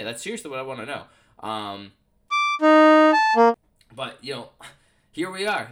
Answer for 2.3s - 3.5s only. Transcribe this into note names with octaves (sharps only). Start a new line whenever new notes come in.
D6
D#4
A5
A#3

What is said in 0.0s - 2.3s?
That's seriously what I want to know. Um,